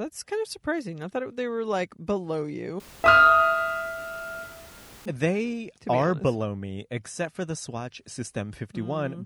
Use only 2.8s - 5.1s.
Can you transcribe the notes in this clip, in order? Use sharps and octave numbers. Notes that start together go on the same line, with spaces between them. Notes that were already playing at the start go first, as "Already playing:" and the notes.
E5 D#6 F6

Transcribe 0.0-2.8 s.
That's kind of surprising. I thought it, they were like below you.